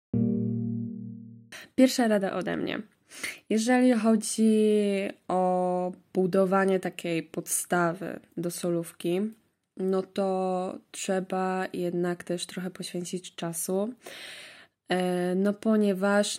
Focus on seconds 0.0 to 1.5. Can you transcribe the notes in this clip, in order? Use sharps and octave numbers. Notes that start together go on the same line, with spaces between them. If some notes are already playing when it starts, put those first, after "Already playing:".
A#2 G3 A#3